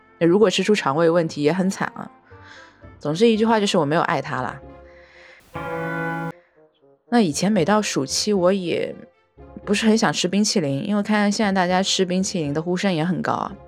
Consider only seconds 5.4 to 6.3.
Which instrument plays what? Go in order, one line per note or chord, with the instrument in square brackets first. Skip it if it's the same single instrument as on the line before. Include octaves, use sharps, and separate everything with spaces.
[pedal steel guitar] E3 C#4 F4 [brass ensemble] B4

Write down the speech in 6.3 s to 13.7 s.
那以前每到暑期，我也不是很想吃冰淇淋，因为看现在大家吃冰淇淋的呼声也很高啊。